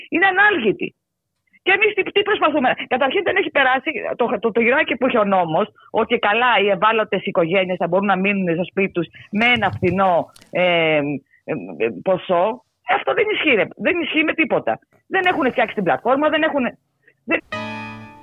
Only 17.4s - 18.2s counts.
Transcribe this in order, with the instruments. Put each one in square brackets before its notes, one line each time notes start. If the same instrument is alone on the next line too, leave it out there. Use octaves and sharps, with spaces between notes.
[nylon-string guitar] A2 [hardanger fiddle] D4 G#5 [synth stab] D#5 B5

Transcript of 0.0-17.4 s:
είναι ανάλγητη. Και εμείς τι, τι προσπαθούμε. Καταρχήν δεν έχει περάσει το, το, το γυράκι που έχει ο νόμος, ότι καλά οι ευάλωτες οικογένειες θα μπορούν να μείνουν στο σπίτι τους με ένα φθηνό ε, ε, ε, ποσό. Αυτό δεν ισχύει. Ρε. Δεν ισχύει με τίποτα. Δεν έχουν φτιάξει την πλατφόρμα, δεν έχουν, δεν